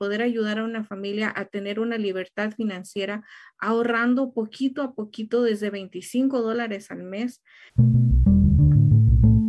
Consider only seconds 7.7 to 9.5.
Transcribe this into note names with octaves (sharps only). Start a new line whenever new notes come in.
B2 A3
B2
B1
E1 G3
D2
D3
A2
A2
B1
A2 A3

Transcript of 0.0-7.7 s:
poder ayudar a una familia a tener una libertad financiera ahorrando poquito a poquito desde 25 dólares al mes.